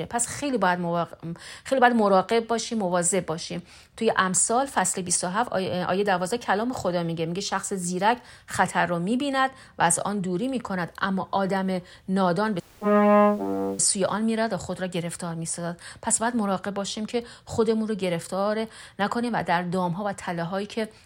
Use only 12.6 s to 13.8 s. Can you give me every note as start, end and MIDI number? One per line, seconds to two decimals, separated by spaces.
12.84 13.31 56
13.39 13.71 43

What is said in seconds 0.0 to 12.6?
پس خیلی باید, خیلی باید مراقب باشیم مواظب باشیم. توی امثال فصل 27 آیه, آیه 12 کلام خدا میگه. میگه شخص زیرک خطر رو می‌بیند و از آن دوری می‌کند اما آدم نادان به